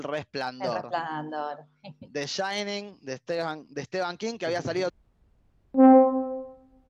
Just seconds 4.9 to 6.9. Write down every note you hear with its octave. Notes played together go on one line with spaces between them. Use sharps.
C4